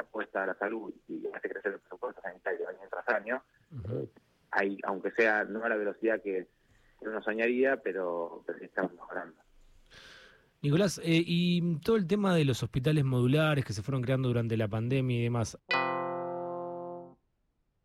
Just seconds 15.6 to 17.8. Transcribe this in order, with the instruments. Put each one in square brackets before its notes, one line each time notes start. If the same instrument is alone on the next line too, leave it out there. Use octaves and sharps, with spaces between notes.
[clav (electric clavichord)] C3 B4 [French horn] F3